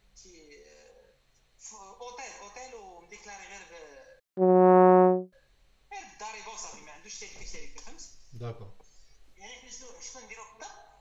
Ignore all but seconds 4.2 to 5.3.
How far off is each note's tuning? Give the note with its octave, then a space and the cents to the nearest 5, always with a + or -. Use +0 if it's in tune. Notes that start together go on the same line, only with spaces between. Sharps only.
F#3 -15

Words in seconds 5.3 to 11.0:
غير بالضريبه وصافي ما عندوش شركة شركة فهمت؟ d'accord. يعني حنا شنو شنو نديرو بالضبط